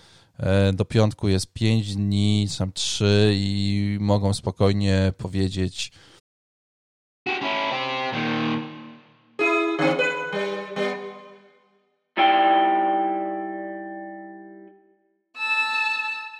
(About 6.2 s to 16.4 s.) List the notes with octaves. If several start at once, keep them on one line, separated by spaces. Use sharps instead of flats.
F#4 G4
C#4 E4
C4 G4
A#2 D#3
E4 G#4
D3 C4
B4
G3
G3 B3
G3 D#4 E4 D5 G5
A5 E6